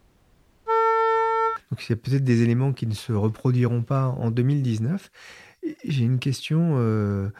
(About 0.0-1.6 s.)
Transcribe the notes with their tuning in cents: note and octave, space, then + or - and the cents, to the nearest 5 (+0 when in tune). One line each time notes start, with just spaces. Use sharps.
A4 +40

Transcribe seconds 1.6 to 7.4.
Donc a peut-être des éléments qui ne se reproduiront pas en 2019. J'ai une question.